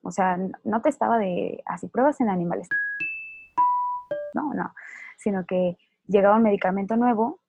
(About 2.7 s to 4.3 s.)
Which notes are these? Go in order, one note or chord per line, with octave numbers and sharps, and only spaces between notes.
G#6
E7
B5
D5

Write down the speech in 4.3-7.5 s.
no, no, sino que llegaba un medicamento nuevo